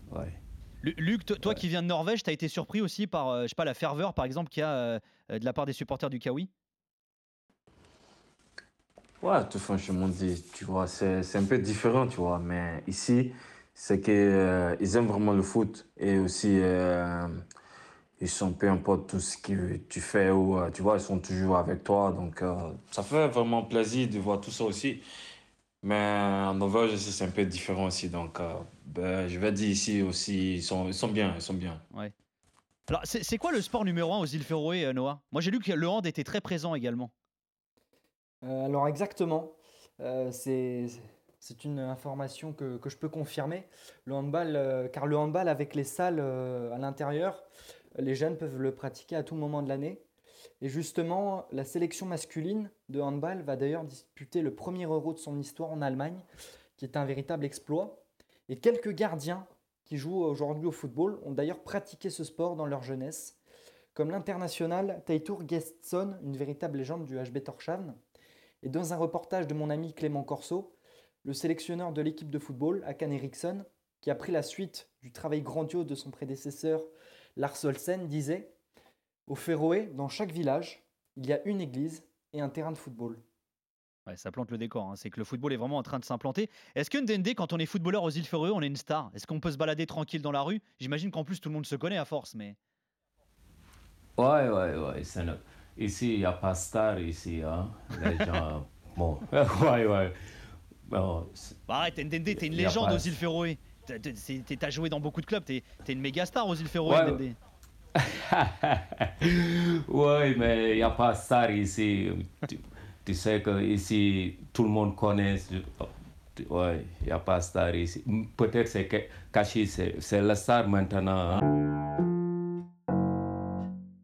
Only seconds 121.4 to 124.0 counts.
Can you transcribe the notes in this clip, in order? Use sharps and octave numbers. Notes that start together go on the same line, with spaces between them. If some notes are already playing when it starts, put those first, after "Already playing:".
D2
F3
F#1